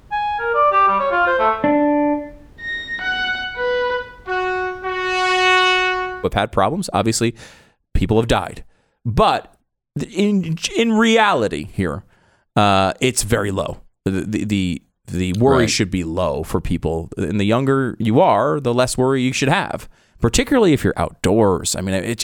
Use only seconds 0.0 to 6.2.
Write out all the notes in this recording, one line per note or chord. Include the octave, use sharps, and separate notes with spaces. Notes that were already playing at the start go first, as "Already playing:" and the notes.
G#5
A#4
D5
G4
G3
C#5
F4
C5
A3
D4
A#6
F#5
B4
F#4
F#4